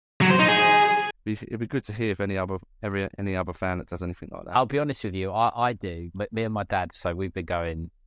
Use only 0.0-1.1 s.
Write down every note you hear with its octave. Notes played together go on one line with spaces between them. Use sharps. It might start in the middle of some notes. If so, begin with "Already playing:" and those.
F#3
C5
D#4
G#4